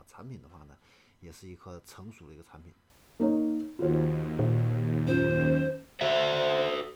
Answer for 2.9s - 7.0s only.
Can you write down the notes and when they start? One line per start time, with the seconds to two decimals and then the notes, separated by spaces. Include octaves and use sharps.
3.20 A#3 D#4 C#5
3.79 D#2 F4 F#4 C5
4.39 A#2
5.07 F#2 F4 C5
6.01 F#4 A4 C5 E5